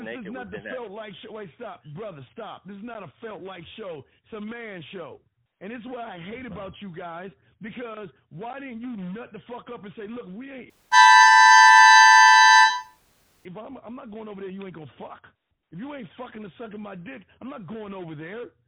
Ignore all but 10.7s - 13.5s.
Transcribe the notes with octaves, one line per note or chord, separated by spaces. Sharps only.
A5 B5 G6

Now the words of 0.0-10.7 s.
Naked is not the felt like show. Wait, stop, brother, stop. This is not a felt like show. It's a man show. And is what I hate about you guys because why didn't you nut the fuck up and say, look, we ain't.